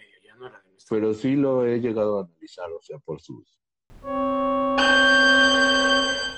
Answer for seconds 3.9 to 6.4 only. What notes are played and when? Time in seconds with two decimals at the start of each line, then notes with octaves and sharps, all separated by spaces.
4.05 C4 C#5
4.78 G6